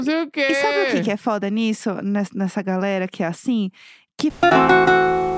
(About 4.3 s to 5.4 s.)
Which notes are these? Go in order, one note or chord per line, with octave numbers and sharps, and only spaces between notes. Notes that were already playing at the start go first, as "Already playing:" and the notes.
F4
E3 A3 C4 F#4
F#4
F#4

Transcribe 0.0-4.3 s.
sei o que. E sabe o que, que é foda nisso, nes- nessa galera que é assim? Que